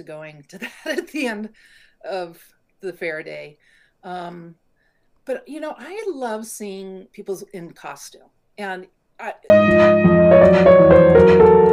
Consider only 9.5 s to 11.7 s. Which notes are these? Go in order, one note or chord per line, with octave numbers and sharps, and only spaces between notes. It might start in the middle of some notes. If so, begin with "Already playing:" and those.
Already playing: G#2 D#5
F3
F2
C#5
F#3 D5
C#5
E2
C5
F#3 A#4
A4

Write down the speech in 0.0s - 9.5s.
going to that at the end of the fair day. Um, but you know, I love seeing people in costume. And I,